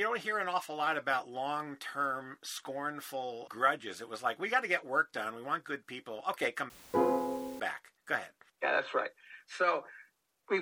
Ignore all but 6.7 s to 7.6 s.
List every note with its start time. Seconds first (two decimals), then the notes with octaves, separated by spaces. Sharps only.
6.94 C4 F4 G#4 B4